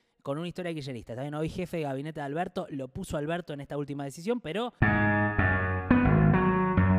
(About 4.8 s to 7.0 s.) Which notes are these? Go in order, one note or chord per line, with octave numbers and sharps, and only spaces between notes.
G#2
F#2
B3
G#1
F#3
F#2